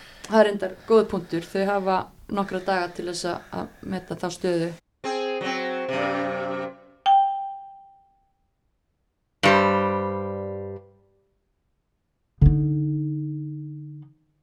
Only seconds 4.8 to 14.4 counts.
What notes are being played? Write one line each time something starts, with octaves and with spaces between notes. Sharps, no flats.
C4 G#4
F#3 C4
F#2 C3
G5
G2 G3 C5
D3 D#4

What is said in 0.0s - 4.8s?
Það er endar góð punktur, þau hafa nokkra daga til þess að- metta þá stöðu.